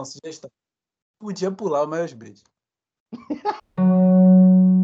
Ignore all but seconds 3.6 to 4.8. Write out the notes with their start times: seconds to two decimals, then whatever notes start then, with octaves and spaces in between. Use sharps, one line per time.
3.77 F#3